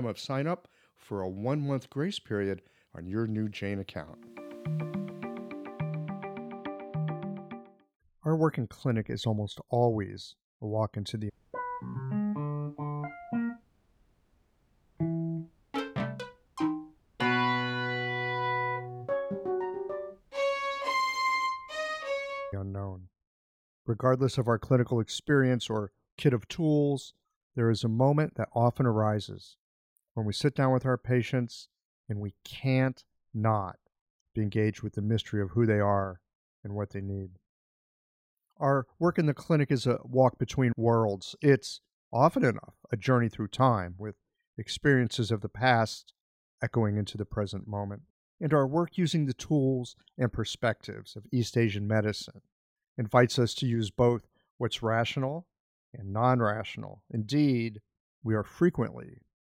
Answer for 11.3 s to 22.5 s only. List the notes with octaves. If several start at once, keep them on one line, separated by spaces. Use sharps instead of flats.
B4
B1
C3
G#3
D3
D3
F5
A#3
E3
C#4 A4 A#4 C5
C3 G3 A3
B4
E3 D#4 G5 C6
B2 B4
C#5
G3
F#4
A#5
G4
D5
C#5
C6
D#5
C#5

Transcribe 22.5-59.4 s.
unknown. Regardless of our clinical experience or kit of tools, there is a moment that often arises when we sit down with our patients and we can't not be engaged with the mystery of who they are and what they need. Our work in the clinic is a walk between worlds. It's often enough a journey through time with experiences of the past echoing into the present moment. And our work using the tools and perspectives of East Asian medicine invites us to use both what's rational and non rational. Indeed, we are frequently